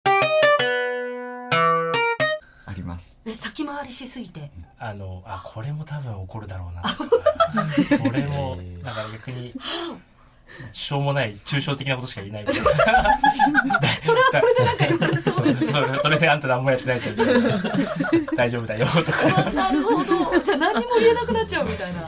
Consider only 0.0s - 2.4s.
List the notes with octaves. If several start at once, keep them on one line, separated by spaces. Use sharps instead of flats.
G4
D#5
D5
B3
E3
A#4
D#5